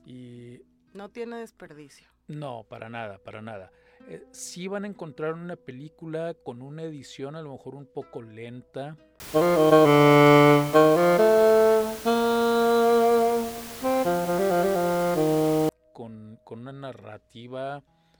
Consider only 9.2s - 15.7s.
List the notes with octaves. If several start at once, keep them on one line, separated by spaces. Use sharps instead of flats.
D#3
F3
D#3
D#3
D3
D#3
F3
A3
A#3
C4
F3
F3
G3
F3
G3
F3
D#3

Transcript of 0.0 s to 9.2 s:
Y No tiene desperdicio. no, para nada, para nada. Eh, sí van a encontrar una película con una edición a lo mejor un poco lenta,